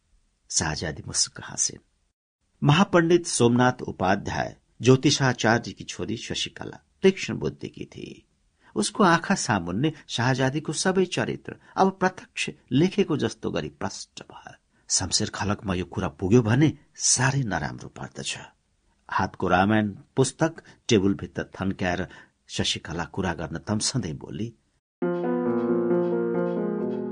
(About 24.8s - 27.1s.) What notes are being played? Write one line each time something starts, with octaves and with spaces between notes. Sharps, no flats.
F3
B3
A#2
F3
F3
A#3
F3
G#3
B2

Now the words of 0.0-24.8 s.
शाहजादी मुस्क हाँसिन् महापण्डित सोमनाथ उपाध्याय ज्योतिषाचार्य की छोरी शशिकला तीक्ष्ण बुद्धिकी थी। उसको आँखा सामुन्ने शाहजादीको सबै चरित्र, अब प्रत्यक्ष लेखेको जस्तो गरी प्रष्ट भयो। शमशेर खलकमा यो कुरा पुग्यो भने साह्रै नराम्रो पर्दछ। हातको रामायण पुस्तक टेबुलभित्र थन्क्याएर शशिकला कुरा गर्न तम्सँदै बोली,